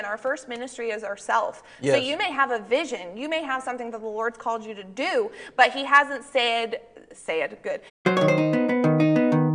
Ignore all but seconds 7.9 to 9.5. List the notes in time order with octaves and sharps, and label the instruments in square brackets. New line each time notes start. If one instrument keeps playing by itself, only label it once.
[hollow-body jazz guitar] F#3 C5
D#3 C#5
C5
D#4
B3
B3
D#3
D#4
B3
D#3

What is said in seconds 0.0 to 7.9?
Our first ministry is ourself. So you may have a vision, you may have something that the Lord's called you to do, but He hasn't said, say it good.